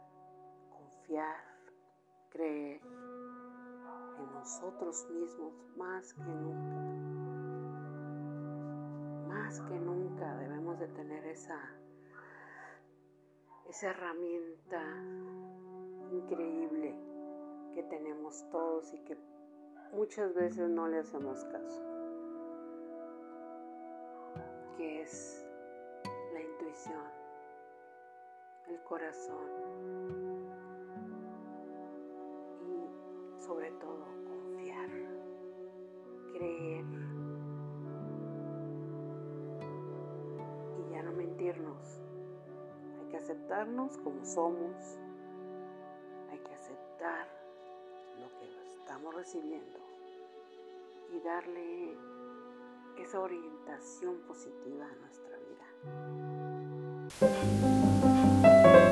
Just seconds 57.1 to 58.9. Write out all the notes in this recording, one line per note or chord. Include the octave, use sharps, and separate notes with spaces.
G3 C5
G#1
C4
G2
C4
G2
G2 E5
F3 C#5
C5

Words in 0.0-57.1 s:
confiar, creer en nosotros mismos más que nunca. Que nunca debemos de tener esa, esa herramienta increíble que tenemos todos y que muchas veces no le hacemos caso, que es la intuición, el corazón y sobre todo confiar, creer que aceptarnos como somos, hay que aceptar lo que estamos recibiendo y darle esa orientación positiva a nuestra vida.